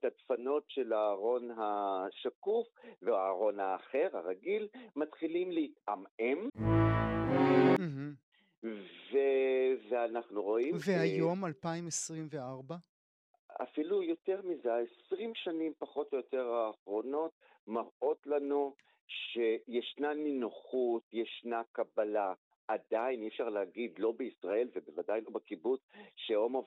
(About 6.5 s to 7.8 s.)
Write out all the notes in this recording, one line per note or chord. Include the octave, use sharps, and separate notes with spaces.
A1 A2 E3
C#3 F#3 C4 D#4